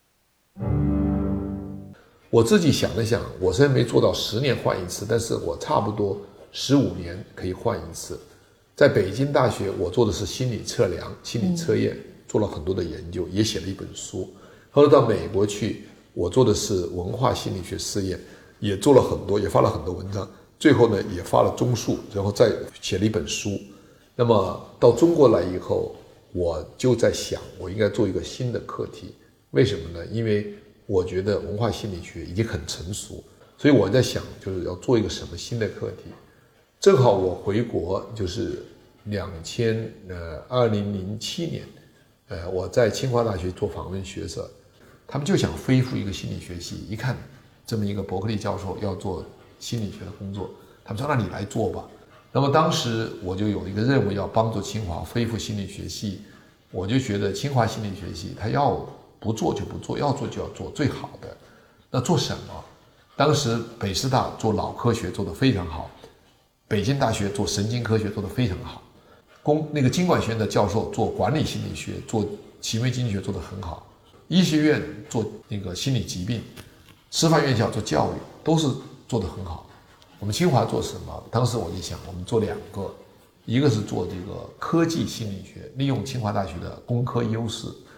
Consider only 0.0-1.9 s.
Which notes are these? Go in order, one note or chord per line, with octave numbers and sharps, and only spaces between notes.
D2 G2 D3 G3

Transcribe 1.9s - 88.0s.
我自己想了想，我虽然没做到十年换一次，但是我差不多十五年可以换一次。在北京大学，我做的是心理测量、心理测验，做了很多的研究，也写了一本书。后来到美国去，我做的是文化心理学试验，也做了很多，也发了很多文章。最后呢，也发了综述，然后再写了一本书。那么到中国来以后。我就在想，我应该做一个新的课题，为什么呢？因为我觉得文化心理学已经很成熟，所以我在想，就是要做一个什么新的课题。正好我回国，就是两千呃二零零七年，呃我在清华大学做访问学者，他们就想恢复一个心理学系，一看这么一个伯克利教授要做心理学的工作，他们说那你来做吧。那么当时我就有一个任务，要帮助清华恢复心理学系。我就觉得清华心理学系，他要不做就不做，要做就要做最好的。那做什么？当时北师大做脑科学做得非常好，北京大学做神经科学做得非常好，工那个经管学院的教授做管理心理学、做行为经济学做得很好，医学院做那个心理疾病，师范院校做教育都是做得很好。我们清华做什么？当时我就想，我们做两个，一个是做这个科技心理学，利用清华大学的工科优势；